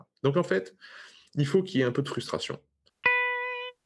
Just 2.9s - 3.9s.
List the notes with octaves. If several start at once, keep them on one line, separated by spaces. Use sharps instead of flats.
B4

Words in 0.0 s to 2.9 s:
Donc, en fait, il faut qu'il y ait un peu de frustration.